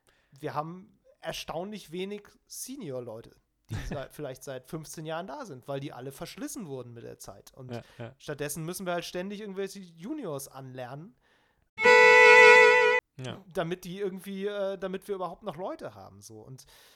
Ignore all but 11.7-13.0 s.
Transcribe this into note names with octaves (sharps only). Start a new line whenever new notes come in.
A4 B4